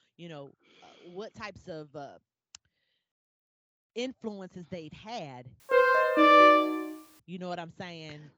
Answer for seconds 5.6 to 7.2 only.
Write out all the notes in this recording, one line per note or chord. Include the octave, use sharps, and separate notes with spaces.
B4 C5
D#5
D#4 D5
F#4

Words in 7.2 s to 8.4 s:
You know what I'm saying?